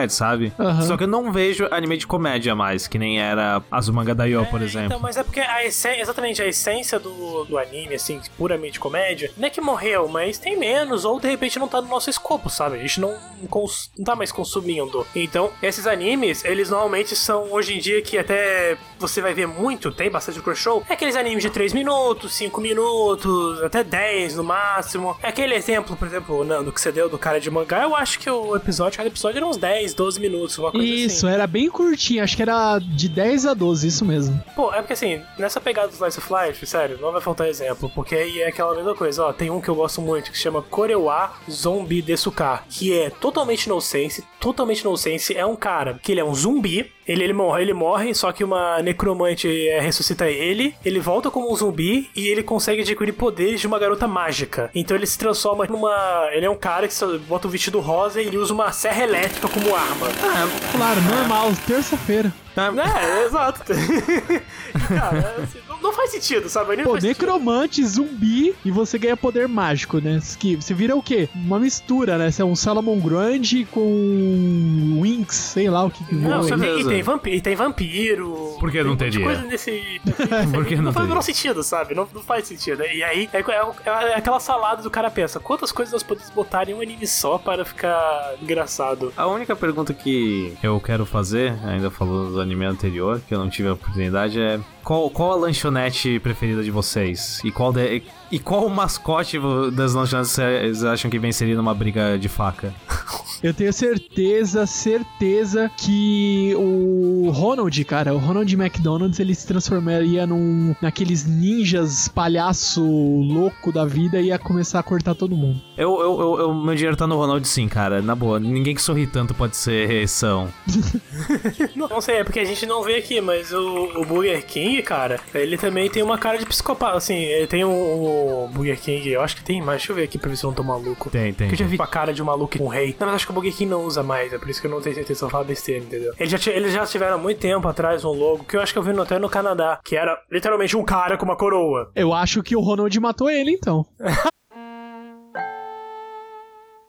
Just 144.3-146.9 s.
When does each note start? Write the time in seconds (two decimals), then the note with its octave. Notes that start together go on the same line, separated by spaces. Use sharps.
144.52 A#3
145.35 A4 C#5 F#5 G5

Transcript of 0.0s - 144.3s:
sabe? Aham. Só que eu não vejo anime de comédia mais, que nem era Azumanga Daioh, por É, exemplo. Então, mas é porque a essência, exatamente a essência do, do anime, assim, puramente comédia, não é que morreu, mas tem menos, ou de repente não tá no nosso escopo, sabe? A gente não, cons- não tá mais consumindo. Então, esses animes, eles normalmente são, hoje em dia, que até você vai ver muito, tem bastante cross show, é aqueles animes de 3 minutos, 5 minutos, até 10 no máximo. É aquele exemplo, por exemplo, Nando, que você deu do cara de mangá, eu acho que o episódio, cada episódio era uns 10, 12 minutos, uma coisa assim. Isso, era bem curtinho, acho que era de 10 a 12, isso mesmo. Pô, é porque assim, nessa pegada do Slice of Life, sério, não vai faltar exemplo, porque aí é aquela mesma coisa, ó, tem um que eu gosto muito que se chama Korewa Zombie Desuka, que é totalmente nonsense, totalmente nonsense, é um cara que ele é um zumbi, ele, ele morre, ele morre, só que uma necromante é, ressuscita ele, ele volta como um zumbi e ele consegue adquirir poderes de uma garota mágica. Então ele se transforma numa, ele é um cara que bota um vestido rosa e ele usa uma serra elétrica como arma. Claro, normal, terça-feira. É, exato. E, cara, assim, não, não faz sentido, sabe? Não Pô, faz sentido. necromante, zumbi e você ganha poder mágico, né? Que você vira o quê? Uma mistura, né? Você é um Salomon Grande com Winx, sei lá o que que Não, voa tem, e, tem vampiro, e tem vampiro. Por que não teria? coisa nesse. Por que não não faz o sentido, sabe? Não, não faz sentido. E aí é, é- é aquela salada do cara pensa: quantas coisas nós podemos botar em um anime só para ficar engraçado? A única pergunta que eu quero fazer, ainda falando do anime anterior, que eu não tive a oportunidade, é qual, qual a lanchonete preferida de vocês? E qual, de- e qual o mascote das lanchonetes vocês acham que venceria numa briga de faca? Eu tenho certeza, certeza que o Ronald, cara, o Ronald McDonald's, ele se transformaria num naqueles ninjas palhaço louco da vida e ia começar a cortar todo mundo. Eu, eu, eu, eu- meu dinheiro tá no Ronald sim, cara. Na boa, ninguém que sorri tanto pode ser são. Não, sei, é porque a gente não vê aqui, mas o, o Burger King, cara, ele também tem uma cara de psicopata. Assim, ele tem um, o Burger King, eu acho que tem, mas deixa eu ver aqui pra ver se eu não tô maluco. Tem, tem. Porque eu já vi com a cara de um maluco com um rei. Não, mas acho que o Burger King não usa mais, é por isso que eu não tenho certeza se eu falo besteira, entendeu? Eles já, eles já tiveram há muito tempo atrás um logo, que eu acho que eu vi no- até no Canadá, que era literalmente um cara com uma coroa. Eu acho que o Ronald matou ele, então.